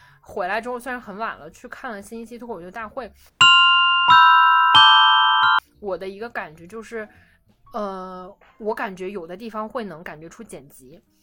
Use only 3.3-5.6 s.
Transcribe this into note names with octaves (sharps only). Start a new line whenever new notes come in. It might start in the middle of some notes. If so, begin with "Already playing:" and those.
C6 F6 F7
B5 E6 G6
A5 D6 G6 G7
C6 F6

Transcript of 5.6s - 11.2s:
我的一个感觉就是，呃，我感觉有的地方会能感觉出剪辑。